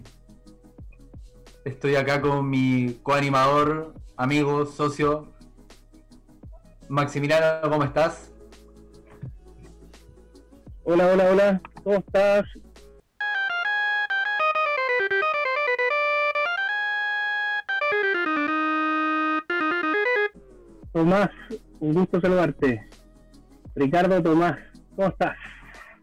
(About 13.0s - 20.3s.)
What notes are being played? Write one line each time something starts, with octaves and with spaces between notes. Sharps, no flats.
G#5
G5
F5
G#5
G5
G#5
D#5
D#5
D5
C5
B4
G4
G4
D#5
D5
C5
D5
B4
B4
D5
D5
F5
G5
G#5
G5
D5
G#4
G4
F4
D#4
D4
D#4
F4
D#4
F4
D#4
G#4
B4
G#4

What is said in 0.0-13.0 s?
estoy acá con mi coanimador, amigo, socio, Maximiliano, ¿cómo estás? Hola, hola, hola, ¿cómo estás?